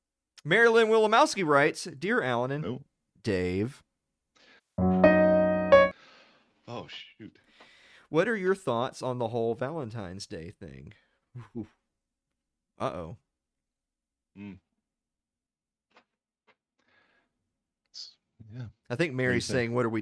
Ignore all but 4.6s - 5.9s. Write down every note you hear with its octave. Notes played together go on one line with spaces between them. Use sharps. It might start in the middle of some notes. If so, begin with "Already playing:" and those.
F#2 F#3
D#4 D#5
C#5